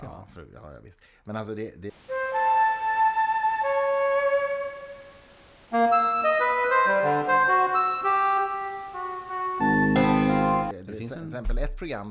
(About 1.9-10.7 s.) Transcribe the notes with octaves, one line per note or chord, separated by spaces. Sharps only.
C5
A5
C#5
A#3
E6
D#5
B4
C5
G3
D3
C5
F#4
E6
G4
F#4
F#4
G#1 A5
B3 C4
F4